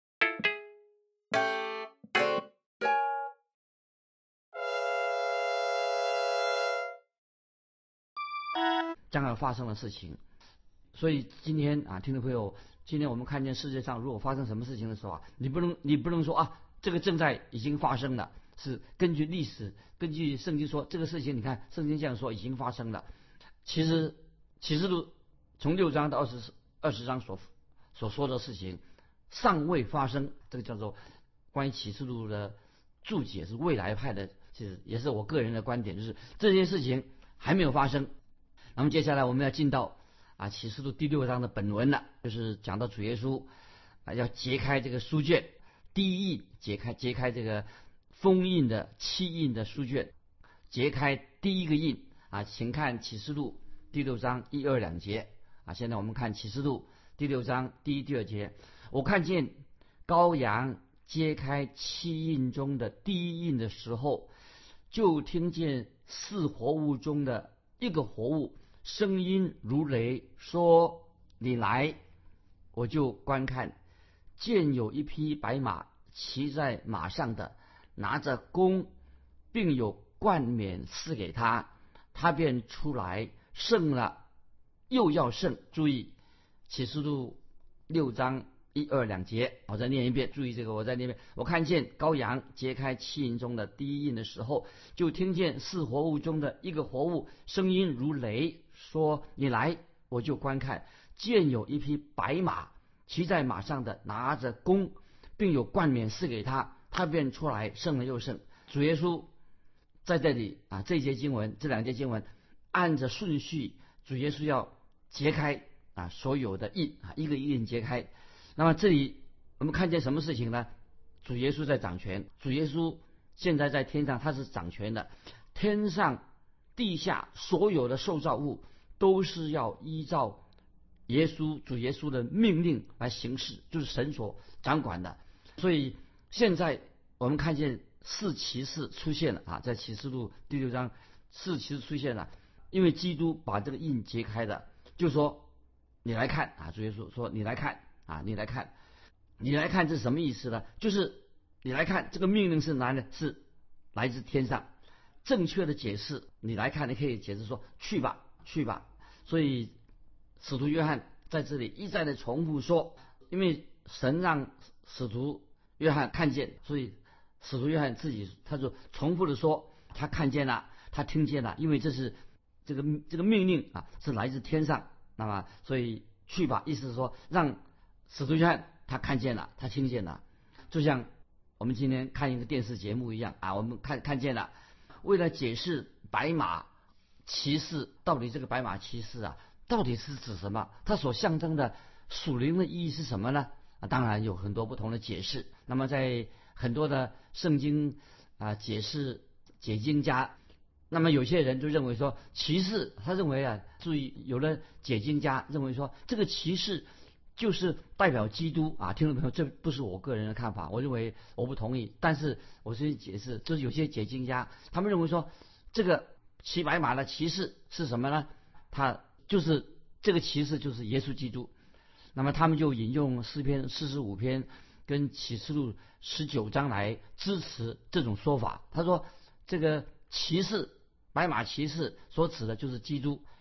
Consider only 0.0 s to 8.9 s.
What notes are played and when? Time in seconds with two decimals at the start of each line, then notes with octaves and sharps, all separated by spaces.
0.21 E4 F4 A4
0.44 G#4 E5
1.34 A3 C#4 G4
2.15 D3 A3 C4 F#4 G#4 F#5
2.81 A#4 C#5 G#5
4.56 G#4 B4 C#5 E5 F5
8.17 D6
8.55 E4 F#5 A#5 G#6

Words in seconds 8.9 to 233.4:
将要发生的事情，所以今天啊，听众朋友，今天我们看见世界上如果发生什么事情的时候啊，你不能你不能说啊，这个正在已经发生了，是根据历史，根据圣经说这个事情，你看圣经这样说已经发生了。其实启示录从六章到二十二十章所所说的事情尚未发生，这个叫做关于启示录的注解是未来派的，其实也是我个人的观点，就是这件事情还没有发生。那么接下来我们要进到啊启示录第六章的本文了，就是讲到主耶稣啊要揭开这个书卷，第一印揭开揭开这个封印的七印的书卷，揭开第一个印啊，请看启示录第六章一二两节啊。现在我们看启示录第六章第一第二节，我看见羔羊揭开七印中的第一印的时候，就听见四活物中的一个活物。声音如雷，说：“你来，我就观看。见有一匹白马，骑在马上的，拿着弓，并有冠冕赐给他。他便出来，胜了，又要胜。注意启示录六章一二两节，我再念一遍。注意这个，我再念一遍。我看见羔羊揭开七印中的第一印的时候，就听见四活物中的一个活物，声音如雷。”说你来，我就观看。见有一匹白马，骑在马上的拿着弓，并有冠冕赐给他，他便出来胜了又胜。主耶稣在这里啊，这节经文，这两节经文，按着顺序，主耶稣要揭开啊所有的印啊，一个一个揭开。那么这里我们看见什么事情呢？主耶稣在掌权，主耶稣现在在天上，他是掌权的。天上、地下所有的受造物都是要依照耶稣主耶稣的命令来行事，就是神所掌管的。所以现在我们看见四骑士出现了啊，在启示录第六章，四骑士出现了，因为基督把这个印揭开的，就说你来看啊，主耶稣说你来看啊，你来看。你来看这是什么意思呢？就是你来看这个命令是哪呢？是来自天上。正确的解释，你来看，你可以解释说去吧，去吧。所以使徒约翰在这里一再的重复说，因为神让使徒约翰看见，所以使徒约翰自己他就重复的说他看见了，他听见了，因为这是这个这个命令啊，是来自天上。那么所以去吧，意思是说让使徒约翰。他看见了，他听见了，就像我们今天看一个电视节目一样啊，我们看看见了。为了解释白马骑士到底这个白马骑士啊，到底是指什么？它所象征的属灵的意义是什么呢？当然有很多不同的解释。那么在很多的圣经啊解释解经家，那么有些人就认为说骑士，他认为啊，注意有的解经家认为说这个骑士。就是代表基督啊，听众朋友，这不是我个人的看法，我认为我不同意。但是我先解释，就是有些解经家他们认为说，这个骑白马的骑士是什么呢？他就是这个骑士就是耶稣基督。那么他们就引用诗篇四十五篇跟启示录十九章来支持这种说法。他说这个骑士白马骑士所指的就是基督。